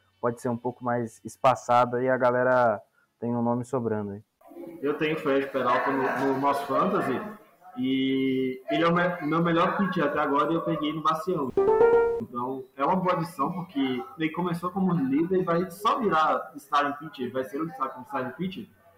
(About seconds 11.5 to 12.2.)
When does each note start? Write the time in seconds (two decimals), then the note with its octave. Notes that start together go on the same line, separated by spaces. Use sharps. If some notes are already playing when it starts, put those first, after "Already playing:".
11.57 G4
11.68 A4
11.81 A#4
11.93 A#4